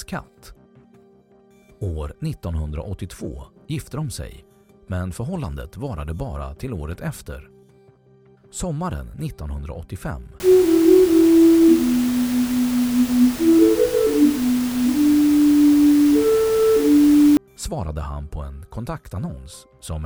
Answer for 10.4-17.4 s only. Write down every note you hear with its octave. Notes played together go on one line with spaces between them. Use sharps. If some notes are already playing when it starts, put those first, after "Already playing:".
F#4
E4
F#4
E4
B3
B3
E4
A4
B4
A4
D4
B3
D4
A4
D4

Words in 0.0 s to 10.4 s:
katt. År 1982 gifte de sig, men förhållandet varade bara till året efter. Sommaren 1985